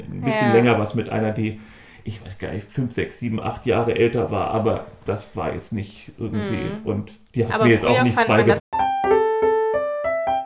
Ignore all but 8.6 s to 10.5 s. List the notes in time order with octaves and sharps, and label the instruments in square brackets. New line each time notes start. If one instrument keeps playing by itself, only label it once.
[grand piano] A5
G5
G4
A4
A4
D5
E5
G5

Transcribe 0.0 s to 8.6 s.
ein bisschen ja. länger was mit einer, die ich weiß gar nicht, fünf, sechs, sieben, acht Jahre älter war, aber das war jetzt nicht irgendwie. Mhm. Und die hat aber mir jetzt auch nichts fand beigebracht.